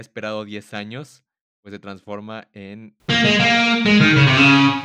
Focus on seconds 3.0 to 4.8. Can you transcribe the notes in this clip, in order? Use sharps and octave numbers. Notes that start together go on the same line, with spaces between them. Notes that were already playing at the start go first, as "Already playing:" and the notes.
A#3
G#3
A#3
G#3
D#3
C#3
C3
C#3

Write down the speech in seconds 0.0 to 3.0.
esperado 10 años, pues se transforma en,